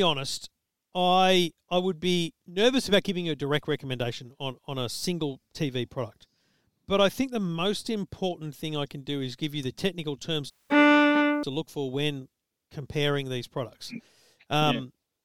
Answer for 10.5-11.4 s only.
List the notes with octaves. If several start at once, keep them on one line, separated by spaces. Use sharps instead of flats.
D4